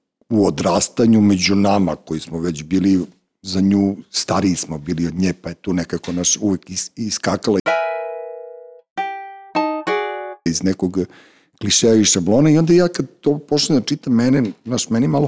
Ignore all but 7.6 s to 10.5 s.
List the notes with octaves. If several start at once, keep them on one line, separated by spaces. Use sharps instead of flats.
A#4 B4 E5 G#5
G4
D#4 A5
F#4 G#4 D5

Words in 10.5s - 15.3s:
iz nekog klišeja i šablona i onda ja kad to počnem da čitam, mene, znaš, meni malo